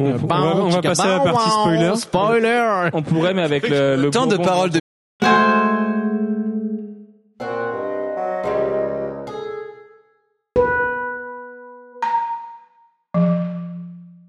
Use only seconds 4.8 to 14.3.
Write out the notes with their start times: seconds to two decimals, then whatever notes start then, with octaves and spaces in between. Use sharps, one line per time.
5.22 G#3 A3 F#4 C5 G#5
7.40 A#2 C4 F#4
7.72 G2 D#5
8.16 F#3
8.43 C#2 F3 G3 G#3
9.27 G#4 A4
10.56 B4
12.02 A#5
13.14 F3